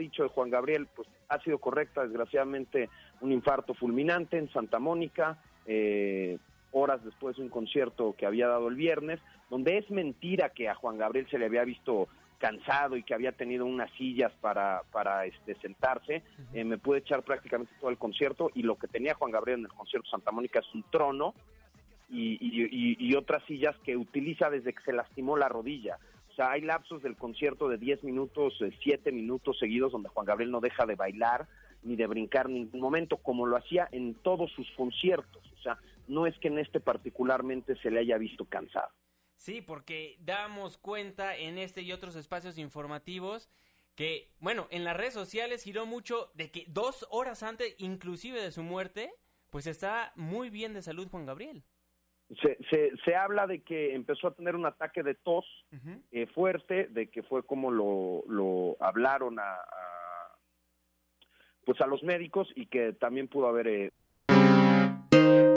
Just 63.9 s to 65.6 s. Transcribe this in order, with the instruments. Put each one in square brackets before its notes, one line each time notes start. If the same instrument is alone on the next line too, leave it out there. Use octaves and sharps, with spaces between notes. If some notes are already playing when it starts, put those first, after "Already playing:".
[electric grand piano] C#3 G3 C4
[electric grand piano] D#3 [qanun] D#4 C5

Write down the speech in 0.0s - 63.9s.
dicho de Juan Gabriel, pues ha sido correcta, desgraciadamente un infarto fulminante en Santa Mónica, eh, horas después de un concierto que había dado el viernes, donde es mentira que a Juan Gabriel se le había visto cansado y que había tenido unas sillas para, para este, sentarse, eh, me pude echar prácticamente todo el concierto y lo que tenía Juan Gabriel en el concierto Santa Mónica es un trono y, y- y- y otras sillas que utiliza desde que se lastimó la rodilla. O sea, hay lapsos del concierto de 10 minutos, 7 minutos seguidos donde Juan Gabriel no deja de bailar ni de brincar en ningún momento, como lo hacía en todos sus conciertos. O sea, no es que en este particularmente se le haya visto cansado. Sí, porque damos cuenta en este y otros espacios informativos que, bueno, en las redes sociales giró mucho de que dos horas antes, inclusive de su muerte, pues está muy bien de salud Juan Gabriel. Se, se, se habla de que empezó a tener un ataque de tos eh, fuerte, de que fue como lo, lo hablaron a, a- pues a los médicos y que también pudo haber eh,